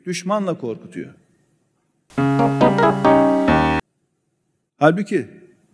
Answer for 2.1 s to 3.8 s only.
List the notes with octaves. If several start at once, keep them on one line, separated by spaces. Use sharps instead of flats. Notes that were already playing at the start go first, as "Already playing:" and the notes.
C#3
A#3 C#4
G3 B3 D#4
A#4
E4 G#4
C#4 D#4 G4
D#2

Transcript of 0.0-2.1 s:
Düşmanla korkutuyor.